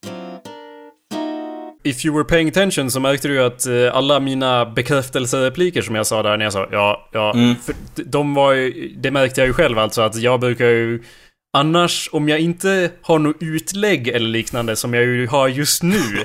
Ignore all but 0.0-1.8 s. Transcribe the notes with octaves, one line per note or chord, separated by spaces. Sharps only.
F#3 C4 D4 E4 F4
D4 A#4
A#3 D#4 F4 F#4 D#5 E5